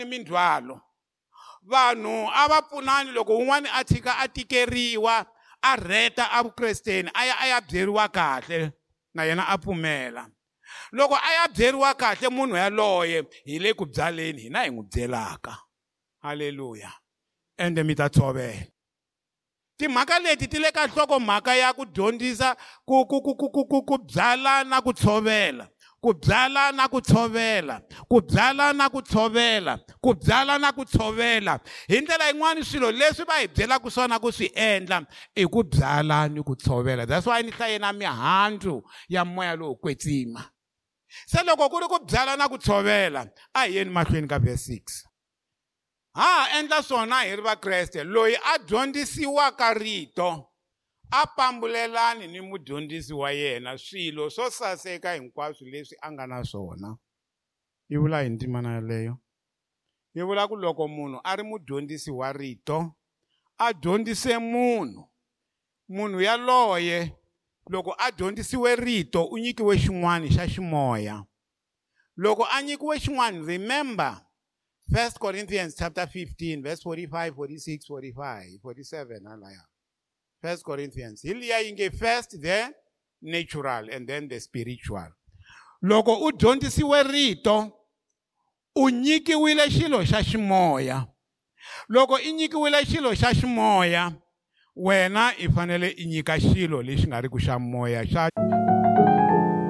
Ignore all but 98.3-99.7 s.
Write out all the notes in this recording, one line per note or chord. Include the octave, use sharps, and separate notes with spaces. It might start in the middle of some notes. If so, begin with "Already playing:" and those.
A2 F#3 E5
F5
A2 F#3 F#5
F5
D3 F3 G#3 F#5
G5
G#5
D3 F3 G#3 A5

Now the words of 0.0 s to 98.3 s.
mindzhwalo vanhu a va pfunani loko un'wana a tshika a tikeriwa a rheta avukresteni a ya a ya byeriwa kahle na yena a pfumela loko a ya byeriwa kahle munhu yaloye hi le ku byaleni hina hi n'wi byelaka halleluya ende mi ta tshovela timhaka leti ti le ka nhlokomhaka ya ku dyondzisa ku ku ku ku ku ku ku byala na ku tshovela. Ku byala na ku tshovela ku byala na ku tshovela ku byala na ku tshovela. Hi ndlela yin'wani swilo leswi va hi byelaka swona ku swi endla i ku byala ni ku tshovela. That's why ni hlaye na mihandzu ya moya lowu kwetsima. Se loko ku ri ku byala na ku tshovela a hi yeni mahlweni ka verse 6 ha ha endla swona hi ri vakreste loyi a dyondzisiwaka rito a pambulelani ni mudyondzisi wa yena swilo swo saseka hinkwaswo leswi a nga na swona. Yi vula hi ndzimana yaleyo yi vula ku loko munhu a ri mudyondzisi wa rito a dyondzise munhu. Munhu yaloye loko a dyondzisiwe rito u nyikiwe xin'wana xa ximoya. Loko a nyikiwe xin'wana remember 1 corinthians chapter 15 verse 45 46 45 47 halaya. 1 corinthians. Hi liya yi first the natural and then the spiritual. Loko u dyondzisiwe rito u nyikiwile xilo xa ximoya. Loko i nyikiwile xilo xa ximoya wena i fanele i nyika xilo lexi nga ri ku xa moya xa